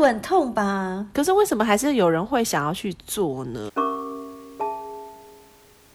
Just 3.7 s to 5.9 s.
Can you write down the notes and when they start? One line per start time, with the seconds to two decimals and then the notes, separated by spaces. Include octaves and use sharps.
3.76 C#4 G4 A#4 E5 C#6 D6
4.60 G#4 E5 A5